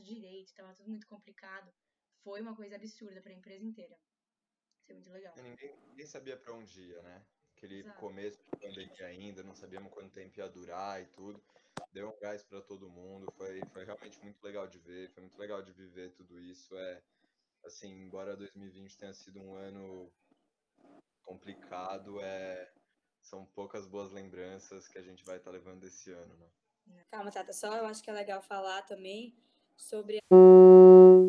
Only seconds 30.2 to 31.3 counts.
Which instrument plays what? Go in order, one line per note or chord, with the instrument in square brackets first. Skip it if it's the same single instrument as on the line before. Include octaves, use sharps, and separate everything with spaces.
[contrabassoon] F#3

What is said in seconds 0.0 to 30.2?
direito, estava tudo muito complicado. Foi uma coisa absurda para a empresa inteira. Isso é muito legal. Ninguém, ninguém sabia para onde ia, né? Aquele Exato. começo de pandemia ainda, não sabíamos quanto tempo ia durar e tudo. Deu um gás para todo mundo. Foi, foi realmente muito legal de ver, foi muito legal de viver tudo isso. É, assim, embora 2020 tenha sido um ano complicado, é, são poucas boas lembranças que a gente vai estar tá levando desse ano, né? Calma, Tata, só eu acho que é legal falar também sobre